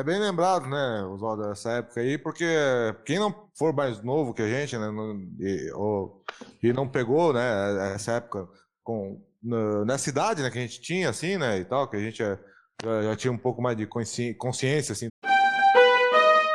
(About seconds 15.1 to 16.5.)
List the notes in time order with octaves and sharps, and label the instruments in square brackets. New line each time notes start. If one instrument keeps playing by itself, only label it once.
[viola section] G5
B4
D#5